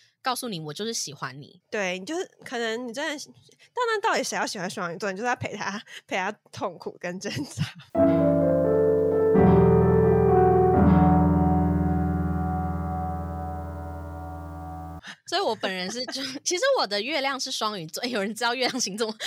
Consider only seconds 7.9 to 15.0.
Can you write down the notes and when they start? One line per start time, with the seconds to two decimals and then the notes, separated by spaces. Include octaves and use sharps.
7.95 F#2 E3 E5
8.19 D5
8.41 C5
8.64 A4
8.88 B4
9.12 A4
9.34 E2 B2 F#3 G4
9.57 A4
9.81 A4
10.04 G4
10.28 F#4
10.50 F#4
10.74 E2 D3 F#3